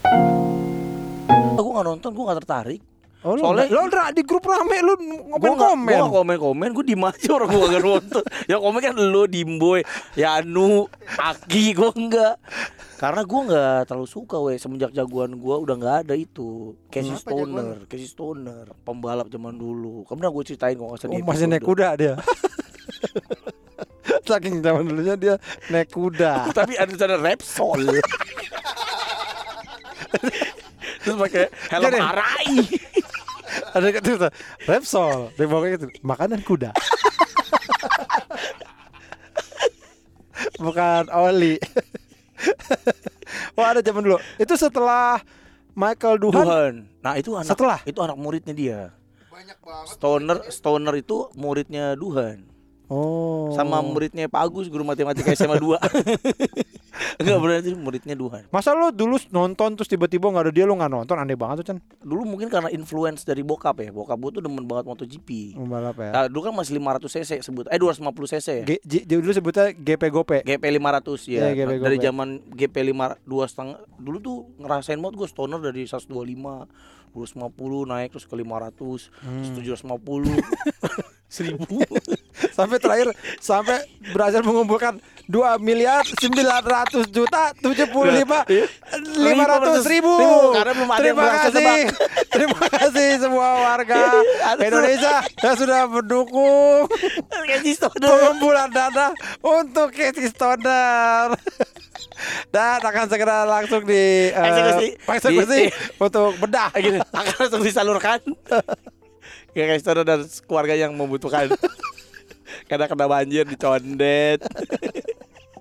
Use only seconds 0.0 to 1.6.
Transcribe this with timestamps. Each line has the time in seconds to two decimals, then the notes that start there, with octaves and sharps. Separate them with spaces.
0.05 F#5
0.11 C#3 F3 A#3 F5
1.29 B2 A#3 G#5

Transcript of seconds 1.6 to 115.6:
gua nggak nonton, gua nggak tertarik. Oh, lu Soalnya- lu ra- di grup rame lu ngomen komen. Gua nggak komen-komen, gua diem aja orang gua gak nonton. ya komen kan lu, Dimboy, Yanu, Aki, gua enggak. Karena gua nggak terlalu suka weh semenjak jagoan gua udah nggak ada itu. Casey Stoner, Casey Stoner, pembalap zaman dulu. Pernah gue ceritain kok nggak usah Oh, masih naik kuda dia. Saking zaman dulunya dia naik kuda. Tapi ada sana Repsol. Terus pakai helm Gini. Arai. Ada kata tuh, Repsol, dia bawa gitu, makanan kuda. Bukan oli. Wah ada zaman dulu. Itu setelah Michael Duhan. Duhan. Nah itu anak Setelah? itu anak muridnya dia. Banyak banget. Stoner Stoner itu muridnya Duhan. Oh. Sama muridnya Pak Agus guru matematika SMA 2. Enggak berarti muridnya Duhan. Masa lo dulu nonton terus tiba-tiba nggak ada dia lo nggak nonton aneh banget tuh Chan. Dulu mungkin karena influence dari bokap ya. Bokap gue tuh demen banget MotoGP. Membalap ya. Nah, dulu kan masih 500 cc sebut. Eh 250 cc ya. G, G- dulu sebutnya GP Gope. GP 500 ya. Iya, GP dari zaman GP 5 dua setengah dulu tuh ngerasain banget gue stoner dari 125 250 naik terus ke 500 terus Hmm. 750 1000 sampai terakhir sampai berhasil mengumpulkan 2 miliar 900 juta 75 Iya. 500 ribu. Ribu, karena belum ada yang Terima kasih. Terima kasih semua warga Harus- Indonesia yang sudah mendukung pengumpulan dana untuk Casey Stoner. Dan akan segera langsung di eh, Eksekusi. eksekusi Di- untuk bedah. Gini, akan langsung disalurkan. Kayak Stoner dan keluarga yang membutuhkan. Karena kena banjir dicondet.